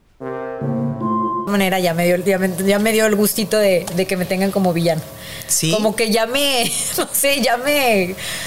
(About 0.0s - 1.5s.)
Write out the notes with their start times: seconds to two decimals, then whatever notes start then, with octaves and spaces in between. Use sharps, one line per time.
0.21 C3 A#4
0.61 A2 C#3 A#3 C5
1.01 A3 E4 F4 C6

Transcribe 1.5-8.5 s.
manera ya me dio, ya me, ya me dio el gustito de, de que me tengan como villano. Sí. Como que ya me, no sé, ya me,